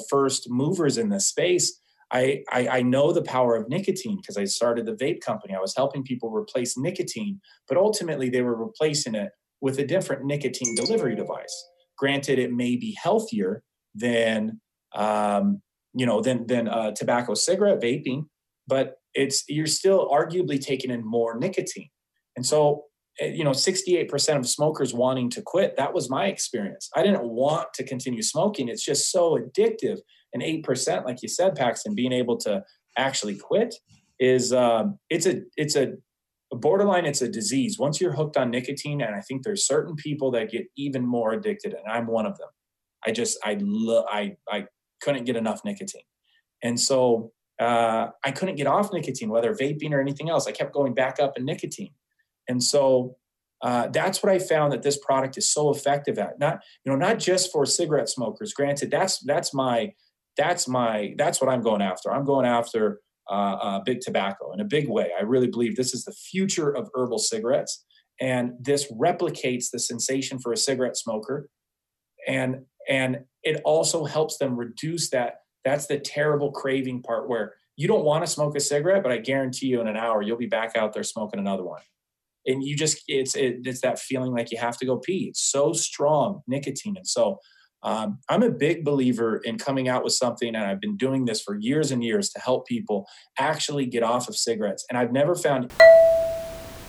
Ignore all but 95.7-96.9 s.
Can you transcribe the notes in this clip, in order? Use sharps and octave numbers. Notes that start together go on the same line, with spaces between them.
E5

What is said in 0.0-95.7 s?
first movers in this space, I, I, I know the power of nicotine because I started the vape company. I was helping people replace nicotine, but ultimately they were replacing it with a different nicotine delivery device. Granted, it may be healthier than um, you know than than uh, tobacco cigarette vaping but it's you're still arguably taking in more nicotine and so you know 68% of smokers wanting to quit that was my experience i didn't want to continue smoking it's just so addictive and 8% like you said paxton being able to actually quit is um, it's a it's a borderline it's a disease once you're hooked on nicotine and i think there's certain people that get even more addicted and i'm one of them i just i love i i couldn't get enough nicotine. And so uh, I couldn't get off nicotine, whether vaping or anything else. I kept going back up in nicotine. And so uh, that's what I found that this product is so effective at. Not, you know, not just for cigarette smokers. Granted, that's that's my that's my that's what I'm going after. I'm going after uh, uh, big tobacco in a big way. I really believe this is the future of herbal cigarettes, and this replicates the sensation for a cigarette smoker. And and it also helps them reduce that that's the terrible craving part where you don't want to smoke a cigarette, but I guarantee you in an hour you'll be back out there smoking another one. And you just it's it, it's that feeling like you have to go pee. It's so strong nicotine, and so um, I'm a big believer in coming out with something, and I've been doing this for years and years to help people actually get off of cigarettes. And I've never found